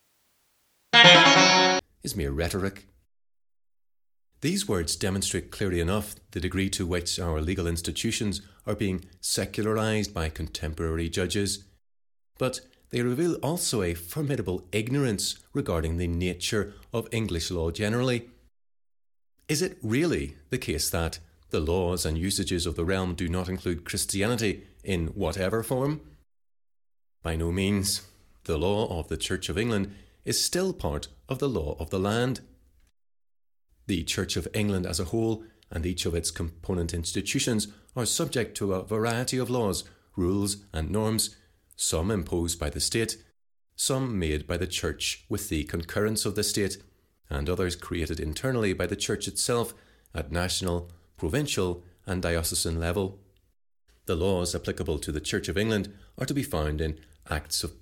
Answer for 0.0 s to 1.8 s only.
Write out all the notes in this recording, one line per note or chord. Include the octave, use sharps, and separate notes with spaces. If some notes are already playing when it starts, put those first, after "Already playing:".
A#3
F3
E4
C#4
F#3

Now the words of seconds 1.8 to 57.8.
is mere rhetoric. These words demonstrate clearly enough the degree to which our legal institutions are being secularized by contemporary judges, but they reveal also a formidable ignorance regarding the nature of English law generally. Is it really the case that the laws and usages of the realm do not include Christianity in whatever form? By no means. The law of the Church of England is still part of the law of the land. The Church of England as a whole and each of its component institutions are subject to a variety of laws, rules, and norms, some imposed by the state, some made by the Church with the concurrence of the state, and others created internally by the Church itself at national, provincial, and diocesan level. The laws applicable to the Church of England are to be found in Acts of